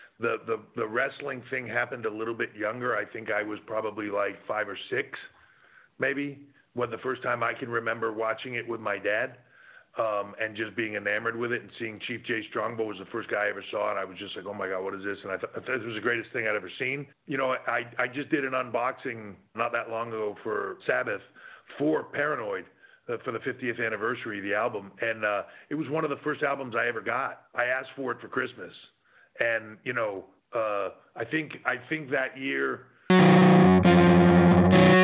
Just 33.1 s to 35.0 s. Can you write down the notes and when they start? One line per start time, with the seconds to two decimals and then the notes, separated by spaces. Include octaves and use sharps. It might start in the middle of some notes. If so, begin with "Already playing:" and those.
Already playing: F#3
33.19 D#3
33.41 D#3
33.63 F#2
33.85 F#2 F3
34.06 F#2
34.29 F#2
34.51 F#2
34.72 D#3 F#3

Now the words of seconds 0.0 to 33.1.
the the the wrestling thing happened a little bit younger. I think I was probably like five or six, maybe when the first time I can remember watching it with my dad um, and just being enamored with it and seeing Chief Jay Strongbow was the first guy I ever saw, and I was just like, oh my god, what is this? And I, I thought it was the greatest thing I'd ever seen. You know, I I just did an unboxing not that long ago for Sabbath for Paranoid. Uh, for the 50th anniversary of the album, and uh, it was one of the first albums I ever got. I asked for it for Christmas, and you know, uh, I think I think that year